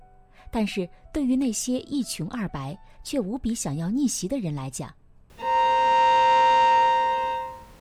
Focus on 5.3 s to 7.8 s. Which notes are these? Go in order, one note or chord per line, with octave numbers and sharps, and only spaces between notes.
C5 A#5